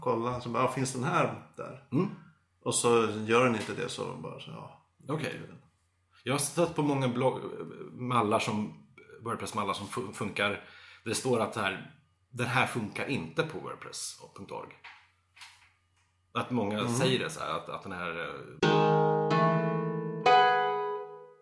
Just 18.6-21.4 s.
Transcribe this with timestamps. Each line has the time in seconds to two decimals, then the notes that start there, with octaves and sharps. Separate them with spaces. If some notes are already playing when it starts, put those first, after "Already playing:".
18.63 D#3 G#3
19.30 E3 A3
20.26 G#4 B4 F#5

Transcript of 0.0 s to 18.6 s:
kolla. Så bara, ah, finns den här där? Och så gör den inte det så bara så, ja. Okej. Jag har stött på många blogg, mallar som, Wordpress-mallar som fu- funkar. Det står att här, den här funkar inte på Wordpress.org. Att många säger det så här, att, att den här eh,